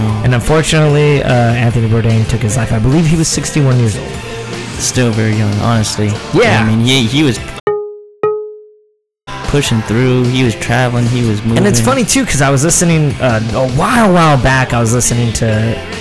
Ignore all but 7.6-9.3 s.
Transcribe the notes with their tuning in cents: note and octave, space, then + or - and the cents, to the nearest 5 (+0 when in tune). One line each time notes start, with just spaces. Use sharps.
G#4 +5
G#4 +40